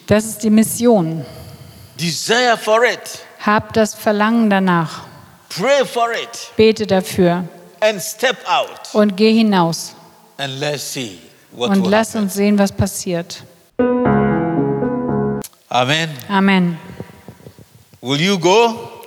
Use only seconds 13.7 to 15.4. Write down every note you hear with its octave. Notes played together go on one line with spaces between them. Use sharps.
B3
C#2
E3
C#3
B3
C#2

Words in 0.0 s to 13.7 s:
Das ist die Mission. Desire for it. Hab das Verlangen danach. Pray for it. Bete dafür And step out. und geh hinaus And let's see what und will lass happen. uns sehen, was passiert.